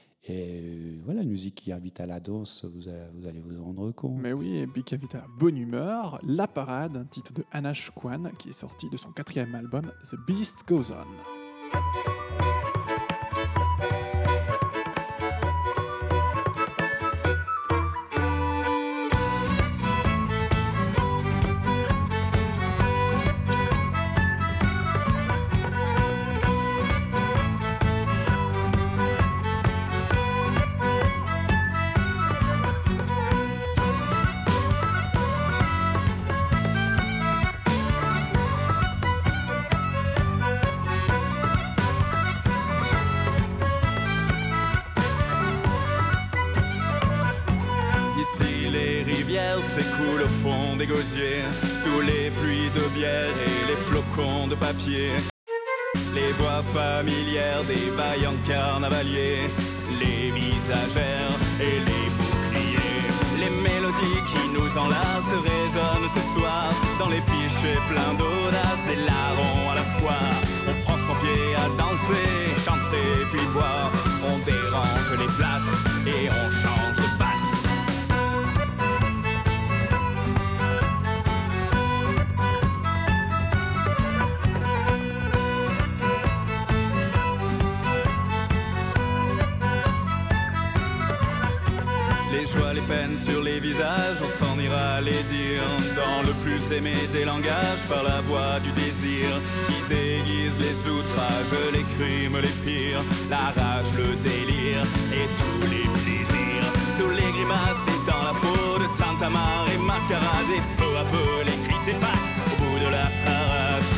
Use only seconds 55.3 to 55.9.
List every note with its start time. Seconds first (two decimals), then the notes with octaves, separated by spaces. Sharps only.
55.48 A#4
55.66 C5
55.77 B4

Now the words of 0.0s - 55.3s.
Et euh, voilà, une musique qui invite à la danse, vous, a- vous allez vous rendre compte. Mais oui, et puis qui invite à la bonne humeur, La Parade, un titre de Anash Kwan, qui est sorti de son quatrième album, The Beast Goes On. Sous les pluies de bière et les flocons de papier